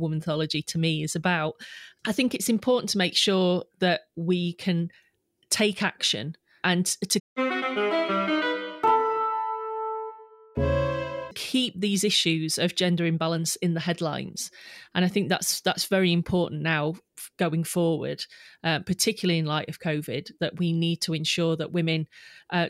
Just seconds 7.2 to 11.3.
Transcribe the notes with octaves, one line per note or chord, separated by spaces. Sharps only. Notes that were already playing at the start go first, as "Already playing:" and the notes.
C4
F#4
C4
G#3
E4
G3
D#4
B4
A4 B5
D#2 C#3 E4 C5 C#5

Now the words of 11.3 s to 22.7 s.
keep these issues of gender imbalance in the headlines. And I think that's that's very important now going forward, uh, particularly in light of COVID, that we need to ensure that women uh,